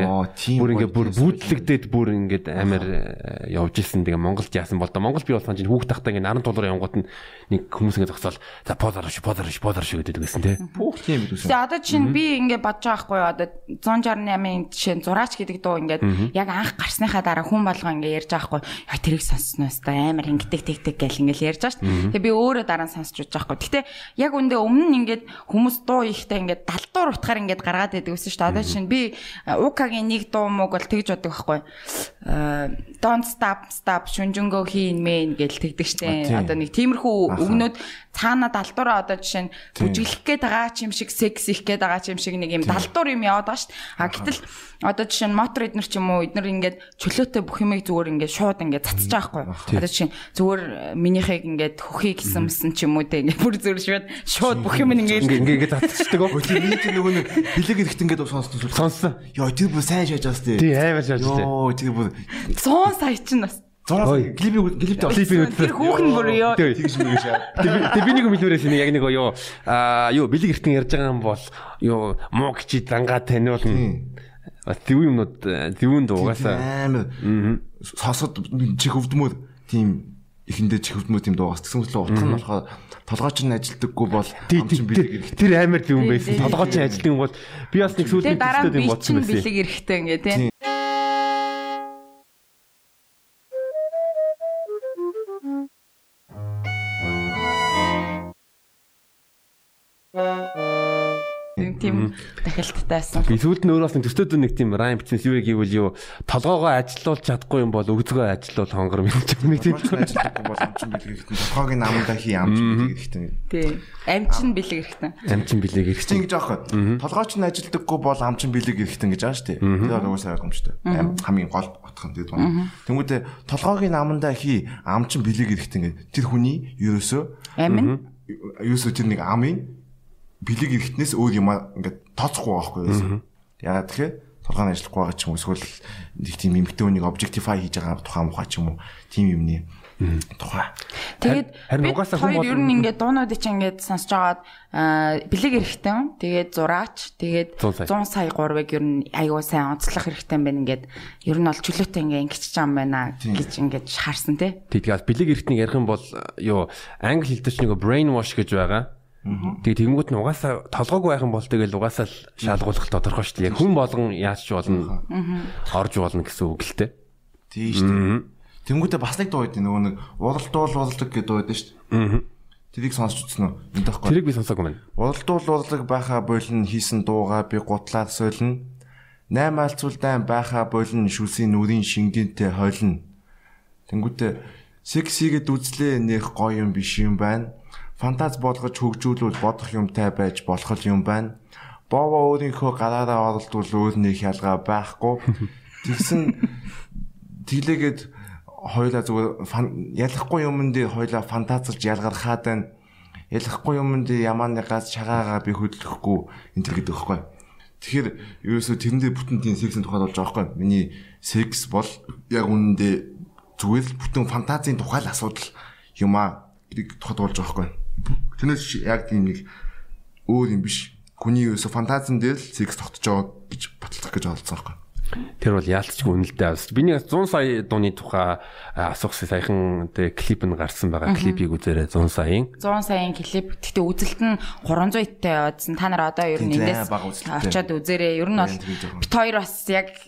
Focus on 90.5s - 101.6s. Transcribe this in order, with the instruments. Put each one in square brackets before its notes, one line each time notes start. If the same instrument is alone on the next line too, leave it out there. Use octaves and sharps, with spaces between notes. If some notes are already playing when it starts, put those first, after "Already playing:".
[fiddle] C#4 G#4
[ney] C5
D#5
E5
D#5
E5
G#4
C5
F4
A4
G4
C#4
[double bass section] G#2
[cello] F#5
[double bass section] F2 F3
[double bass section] E2 E3 A3 [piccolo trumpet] B5
[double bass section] F2 [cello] F3 D#4
[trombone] F#3 [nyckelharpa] C#5 F#5
[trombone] D#3 [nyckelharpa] D5